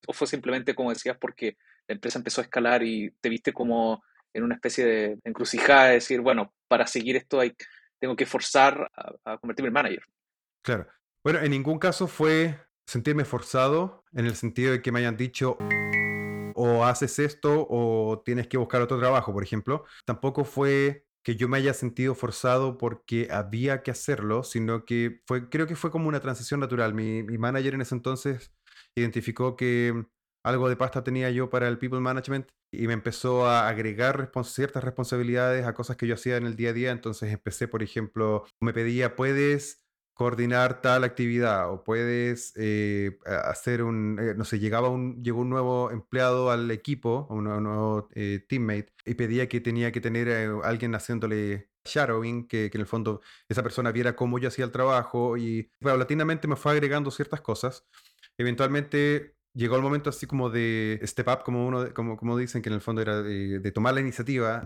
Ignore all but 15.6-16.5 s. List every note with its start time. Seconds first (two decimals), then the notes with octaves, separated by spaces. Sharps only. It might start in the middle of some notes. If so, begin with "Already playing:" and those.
Already playing: G#2 D#3 G#3
15.71 A#6 C7
15.93 B6 C#7